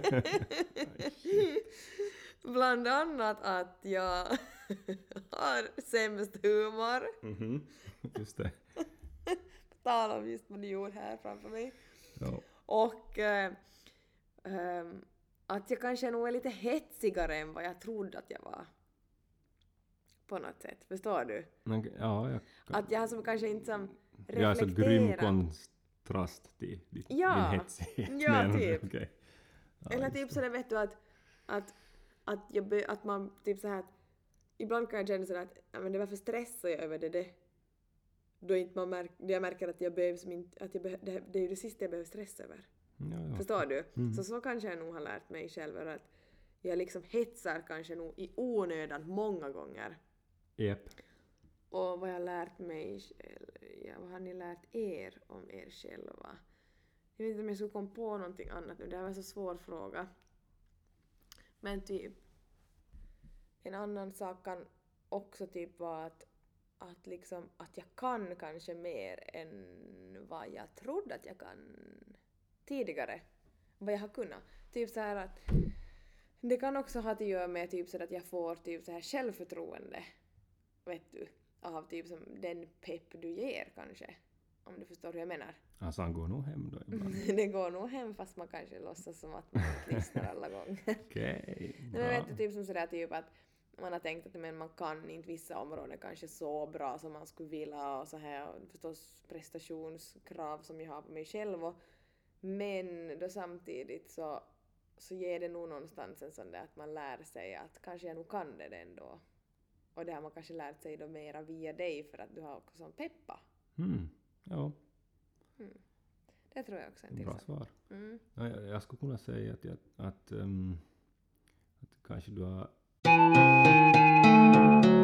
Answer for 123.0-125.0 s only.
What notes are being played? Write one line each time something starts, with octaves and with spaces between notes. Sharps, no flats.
E3 G#5
A5
G#5
C3
D#3
D#3
A3
D2
F#3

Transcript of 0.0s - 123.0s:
Bland annat att jag har sämst humor. Mhm. Just det. Tala om just vad ni gjorde här framför mig. Ja. Och eh, ehm, att jag kanske nog är lite hetsigare än vad jag trodde att jag var. På något sätt, förstår du? Men, ja, jag, Att jag som kanske inte som jag är så grym kontrast till ditt, Ja. din hetsighet. Ja, Men, typ. okej. Ja, Eller typ det. sådär vet du att, att, att, jag att man typ så här ibland kan jag känna sådär att ja, men det varför stressar jag över det, det då inte man märk, jag märker att jag inte, att jag be, det, det är ju det sista jag behöver stressa över. Ja, ja. Förstår du? Så så kanske jag nog har lärt mig själv att jag liksom hetsar kanske nog i onödan många gånger. Japp. Och vad jag har lärt mig själv, ja, vad har ni lärt er om er själva? Jag vet inte om jag skulle komma på någonting annat nu, det här var en så svår fråga. Men typ, En annan sak kan också typ vara att, att, liksom, att jag kan kanske mer än vad jag trodde att jag kan tidigare. Vad jag har kunnat. Typ så här att det kan också ha att göra med typ så att jag får typ så här självförtroende. Vet du? Av typ som den pepp du ger kanske. Om du förstår hur jag menar. Alltså han går nog hem då ibland. Det går nog hem fast man kanske låtsas som att man lyssnar alla gånger. Okej, Nej, men vet du, typ som sådär typ att man har tänkt att men man kan inte vissa områden kanske så bra som man skulle vilja och så här och förstås prestationskrav som jag har på mig själv och men då samtidigt så, så ger det nog någonstans en sån där att man lär sig att kanske jag nog kan det ändå. Och det har man kanske lärt sig då mera via dig för att du har också sån peppa. Mm. Ja, Det tror jag också är en till bra svar. Mm. Ja, jag, jag skulle kunna säga att, jag, att, ehm, att kanske du har